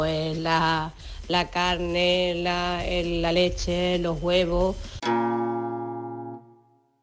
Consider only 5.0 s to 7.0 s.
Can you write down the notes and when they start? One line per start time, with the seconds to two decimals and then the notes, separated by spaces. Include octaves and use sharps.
5.02 A#2 C#3